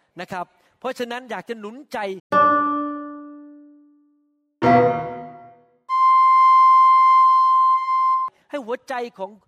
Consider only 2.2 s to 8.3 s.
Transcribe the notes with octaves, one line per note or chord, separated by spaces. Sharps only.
D4
D#2 B2 E4 B4 F5
C6
C6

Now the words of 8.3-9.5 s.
ให้หัวใจของ